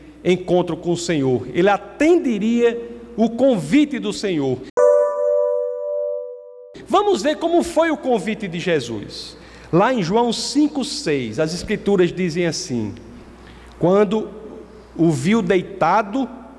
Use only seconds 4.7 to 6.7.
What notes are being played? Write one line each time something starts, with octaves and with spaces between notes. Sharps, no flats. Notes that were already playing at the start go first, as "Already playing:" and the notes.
B4 D5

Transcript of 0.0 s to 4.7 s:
encontro com o Senhor, ele atenderia o convite do Senhor.